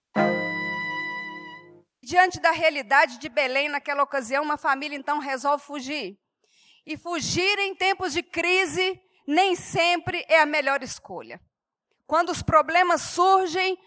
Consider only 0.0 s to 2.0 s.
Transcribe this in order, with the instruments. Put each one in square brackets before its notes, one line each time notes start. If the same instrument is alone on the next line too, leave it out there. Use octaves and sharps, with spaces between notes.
[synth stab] G#2 D#3 F3 [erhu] B5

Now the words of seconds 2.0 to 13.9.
diante da realidade de Belém naquela ocasião, uma família então resolve fugir. E fugir em tempos de crise nem sempre é a melhor escolha. Quando os problemas surgem,